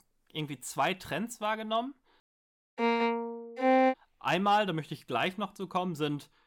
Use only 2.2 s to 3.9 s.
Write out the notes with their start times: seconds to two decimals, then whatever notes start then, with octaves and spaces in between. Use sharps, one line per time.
2.79 A#3
3.58 C4